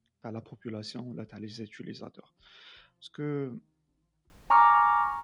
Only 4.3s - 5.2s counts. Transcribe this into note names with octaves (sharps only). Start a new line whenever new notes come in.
G#5 A#5 C#6 D6 F6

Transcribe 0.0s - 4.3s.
à la population, là, les utilisateurs. Parce que,